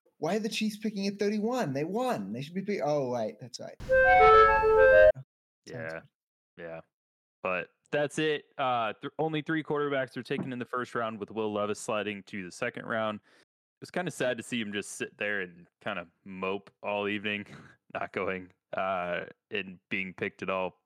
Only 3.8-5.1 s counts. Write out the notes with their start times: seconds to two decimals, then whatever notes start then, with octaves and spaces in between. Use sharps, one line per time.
3.89 C5
4.03 F#5
4.18 A4
4.32 C#5
4.46 A5
4.61 A4
4.76 C5
4.91 D#5